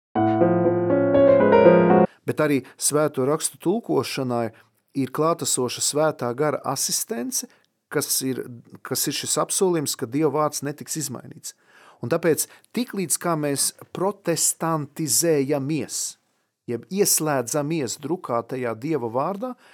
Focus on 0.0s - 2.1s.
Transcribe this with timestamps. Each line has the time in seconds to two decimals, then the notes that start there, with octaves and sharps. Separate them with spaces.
0.15 A2 F#5
0.41 F3
0.65 F3
0.90 C#4
1.14 C#4 C#5
1.28 C5
1.39 G#3 B4
1.52 A#4
1.65 F3
1.90 G#3 F#4